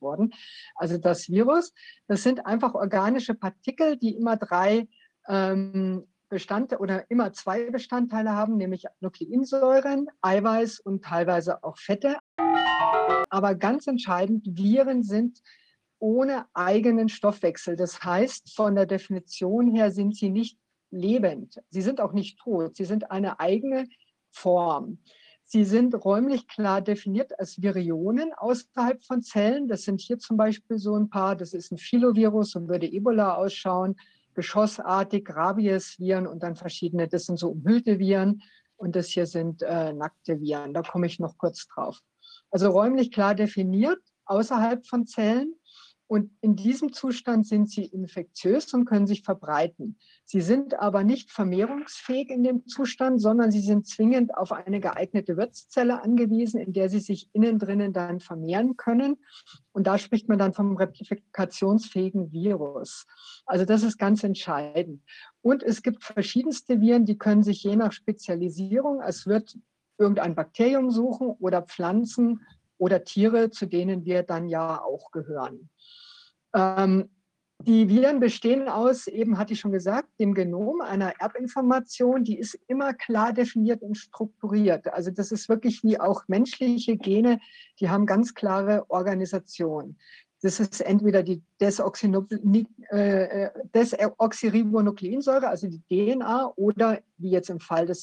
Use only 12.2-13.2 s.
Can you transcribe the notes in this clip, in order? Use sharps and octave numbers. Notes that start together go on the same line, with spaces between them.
E4 F5 G5 G#5 D#6
F#5 F6 A#6 F#7
A5 C6 A#6 F7
E5 A5 A#5 C#6
G4 A4 F#5 E6 F6
F#4 C5 F5 D6 E6 B6